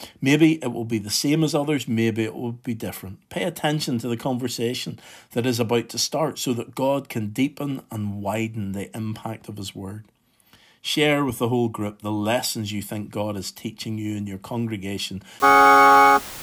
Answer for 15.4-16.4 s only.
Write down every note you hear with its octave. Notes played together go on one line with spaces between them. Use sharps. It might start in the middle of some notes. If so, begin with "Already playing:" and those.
C#4 G#4 F#5 C#6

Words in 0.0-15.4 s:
Maybe it will be the same as others, maybe it will be different. Pay attention to the conversation that is about to start so that God can deepen and widen the impact of His word. Share with the whole group the lessons you think God is teaching you in your congregation